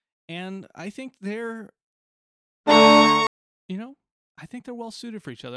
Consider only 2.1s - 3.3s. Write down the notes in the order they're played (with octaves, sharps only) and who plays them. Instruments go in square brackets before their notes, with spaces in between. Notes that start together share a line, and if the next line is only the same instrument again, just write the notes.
[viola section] D3 A3 [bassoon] D4 [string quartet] A#5 C#6